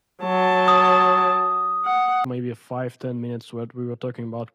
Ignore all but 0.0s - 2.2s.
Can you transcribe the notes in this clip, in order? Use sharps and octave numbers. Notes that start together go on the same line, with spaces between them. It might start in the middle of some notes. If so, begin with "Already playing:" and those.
F#3 A5
D#6
F#5